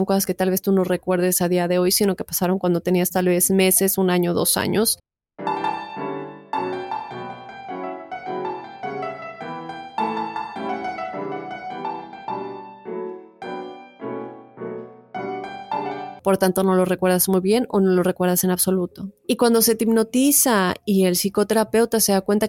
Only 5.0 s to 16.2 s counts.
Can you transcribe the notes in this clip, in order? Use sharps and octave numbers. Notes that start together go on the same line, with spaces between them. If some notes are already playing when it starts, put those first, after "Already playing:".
E3 G3 D4
A5
G5
A5
D3 G3 C#4 E4
B2 F#3 C#4 A5
G5
A5
B2 F#3 B3 G5
G5
G5
F#3 C#4 E4 F#5
E5
F#5
C#3 F#3 B3 E4 G5
A5
G5
C#3 G3 C#4 F#5
E5
E5
E3 B3 E4 G5
G5
A2 E3 A3 E4 A5
A5
A5
A2 G3 C#4 E4 G5
F#5
F#5
E5
C#3 E3 G3 D4
F#5
F#5
E3 G3 B3 G5
A5
G5
G5
B2 G3 D4 A5
F#3 A3 E4
F#3 B3 D4 G5
B2 A3 C#4 E4
B2 F#3 A3
B2 G3 D4 F#5
G5
C#3 G3 D4 A5
F#5
G5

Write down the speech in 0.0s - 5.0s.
cosas que tal vez tú no recuerdes a día de hoy, sino que pasaron cuando tenías tal vez meses, un año, dos años,